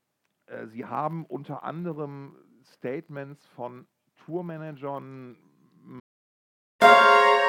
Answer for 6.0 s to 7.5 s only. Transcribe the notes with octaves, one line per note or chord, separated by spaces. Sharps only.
G#4 C5 C#5 F5 A#5